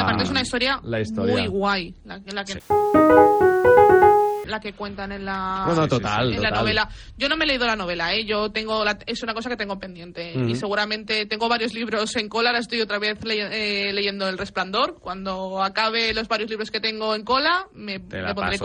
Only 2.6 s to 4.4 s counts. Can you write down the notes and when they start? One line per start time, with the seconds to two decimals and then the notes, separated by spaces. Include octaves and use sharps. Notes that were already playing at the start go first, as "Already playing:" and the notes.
2.70 G#4
2.94 D#4
3.10 B4
3.17 G#4
3.41 F#4
3.65 B4
3.77 G#4
3.89 F#4
4.02 G#4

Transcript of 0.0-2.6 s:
y aparte es una historia, la historia. muy guay, la, que- la que, Sí.